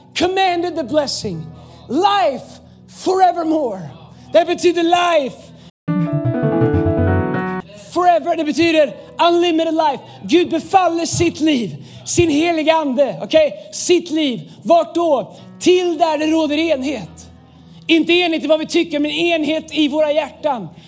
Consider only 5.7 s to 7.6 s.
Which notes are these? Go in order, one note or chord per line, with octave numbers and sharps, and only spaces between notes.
E3 D4
F#3
E3
E4
D3
B2 E4
B3
D3 A3
E3
B2 D3
F#2 E3
F#2 E4
F#2 B3
F#3
F#3